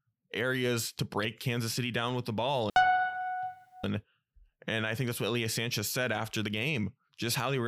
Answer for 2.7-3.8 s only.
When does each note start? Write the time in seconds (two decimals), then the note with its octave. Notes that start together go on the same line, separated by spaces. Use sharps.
2.76 F#5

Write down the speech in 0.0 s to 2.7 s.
areas to break Kansas City down with the ball.